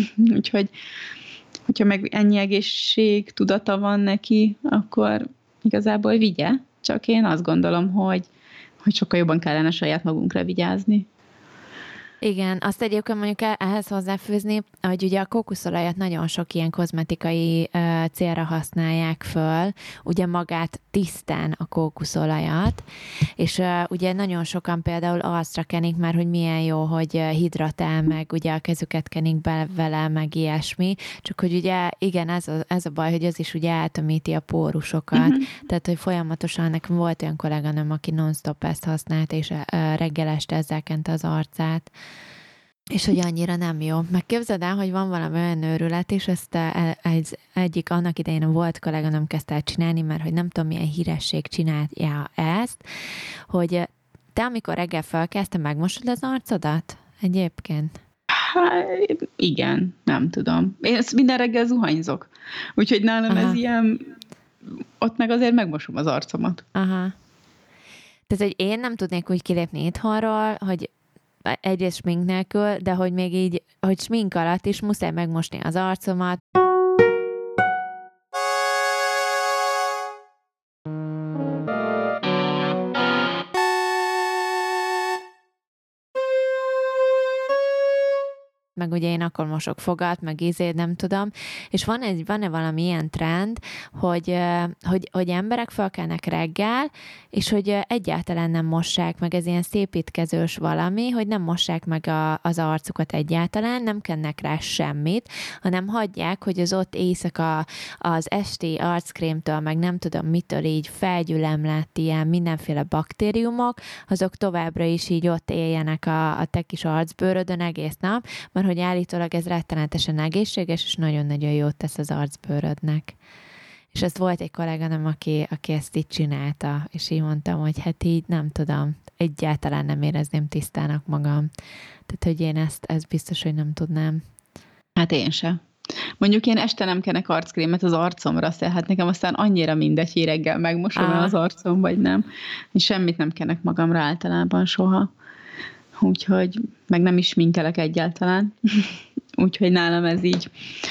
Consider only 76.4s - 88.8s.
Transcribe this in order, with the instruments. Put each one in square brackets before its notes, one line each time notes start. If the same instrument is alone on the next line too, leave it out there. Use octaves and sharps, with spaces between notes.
[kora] F#4
A#4
F#5
[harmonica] G#4 C#5 F#5
[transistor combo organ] D#3
[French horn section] F2 C#4
[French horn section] A#2 G3 A3 [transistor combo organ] D5 D#5 F5
[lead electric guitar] D3 [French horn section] F#3 [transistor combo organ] B3
[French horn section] C3 B3 [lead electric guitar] F3 C#4 [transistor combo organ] A#5 F6
[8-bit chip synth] F#4 A5
[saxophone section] C5
C#5